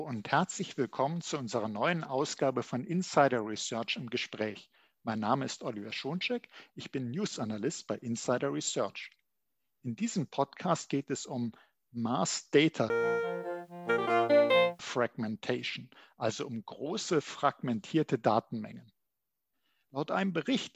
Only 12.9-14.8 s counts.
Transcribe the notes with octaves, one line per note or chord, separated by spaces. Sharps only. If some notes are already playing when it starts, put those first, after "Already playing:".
Already playing: A#2 A#4
F3
F3
F3
F3
A#2 A#4
G4
A#2 F4
A#2 D4
F3 C5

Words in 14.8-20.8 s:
Fragmentation, also um große fragmentierte Datenmengen. Laut einem Bericht